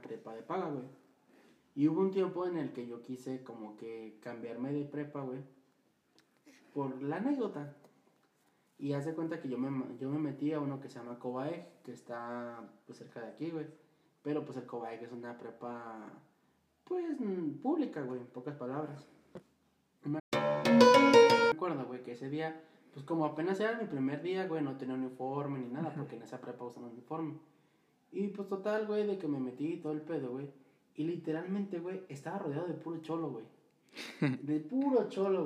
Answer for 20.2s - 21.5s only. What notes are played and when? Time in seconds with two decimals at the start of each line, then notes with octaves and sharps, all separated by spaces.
20.33 D2
20.65 D#2
20.81 B4
20.94 C#4
21.13 A#4
21.30 A#4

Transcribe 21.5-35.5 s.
acuerdo, güey, que ese día, pues como apenas era mi primer día, güey, no tenía uniforme ni nada, porque en esa prepa usan uniforme. Y pues total, güey, de que me metí todo el pedo, güey. Y literalmente, güey, estaba rodeado de puro cholo, güey. De puro cholo,